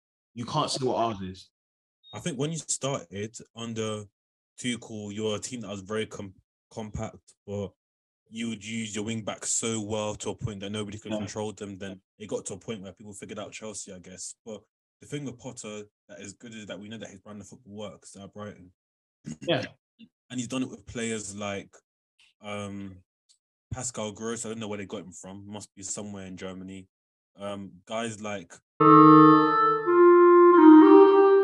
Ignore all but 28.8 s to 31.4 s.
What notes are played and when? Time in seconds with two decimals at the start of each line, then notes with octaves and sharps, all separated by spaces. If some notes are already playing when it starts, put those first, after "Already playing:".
Already playing: D#3 A4
29.87 F4
30.52 F4
30.58 D#4
30.82 G4
31.06 G4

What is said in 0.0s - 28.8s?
You can't say what ours is. I think when you started under Tuchel, you're a team that was very com- compact, but you would use your wing back so well to a point that nobody could Yeah. control them. Then it got to a point where people figured out Chelsea, I guess. But the thing with Potter that is good is that we know that his brand of football works at Brighton. Yeah. And he's done it with players like um Pascal Gross. I don't know where they got him from. Must be somewhere in Germany. Um, guys like